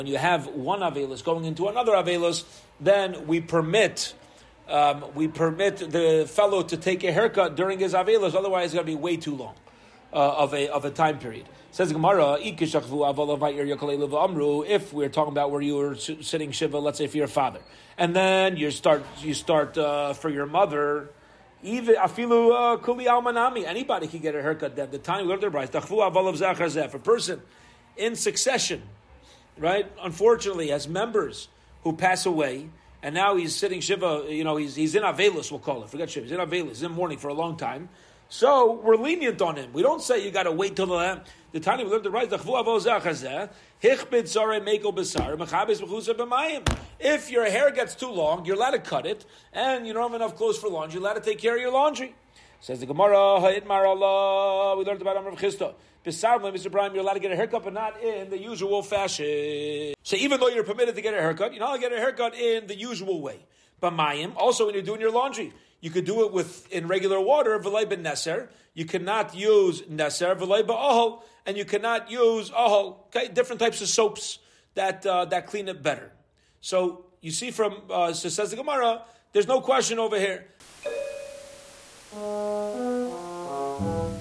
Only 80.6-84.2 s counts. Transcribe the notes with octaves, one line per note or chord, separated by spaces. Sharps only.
A#4 C#5 D5 D#7
G#3
B3
F3
C#3
A#1 G2 E3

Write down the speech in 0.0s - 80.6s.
When you have one Avelus going into another Avelus, then we permit um, we permit the fellow to take a haircut during his Avelus, otherwise it's going to be way too long. Uh, of a of a time period. Says Gemara, if we're talking about where you were sitting shiva, let's say for your father, and then you start you start uh, for your mother, even afilu uh, kuli almanami, anybody can get a haircut. Then the time we learned their price, if a person in succession, right? Unfortunately, as members who pass away, and now he's sitting shiva, you know, he's, he's in avelus, we'll call it. Forget shiva, he's in avelus, he's in mourning for a long time. So we're lenient on him. We don't say you got to wait till the the time we learned the right. If your hair gets too long, you're allowed to cut it, and you don't have enough clothes for laundry. You're allowed to take care of your laundry. Says the Gemara, Ha'itmar Allah. We learned about Amr Chisda. Besarma, Mr. Brian, you're allowed to get a haircut, but not in the usual fashion. So even though you're permitted to get a haircut, you're not allowed to get a haircut in the usual way. But Mayim, also when you're doing your laundry, you could do it with in regular water, v'lay ben neser. You cannot use neser, v'lay ba'ahol, and you cannot use ahol. Okay, different types of soaps that uh, that clean it better. So you see from uh, so says the Gemara, there's no question over here.